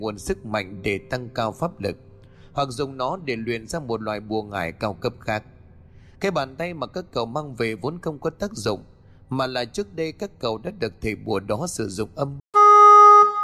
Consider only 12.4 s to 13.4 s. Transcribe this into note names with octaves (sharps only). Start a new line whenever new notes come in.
G#4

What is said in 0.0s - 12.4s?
nguồn sức mạnh để tăng cao pháp lực, hoặc dùng nó để luyện ra một loại bùa ngải cao cấp khác. Cái bàn tay mà các cậu mang về vốn không có tác dụng, mà là trước đây các cậu đã được thầy bùa đó sử dụng âm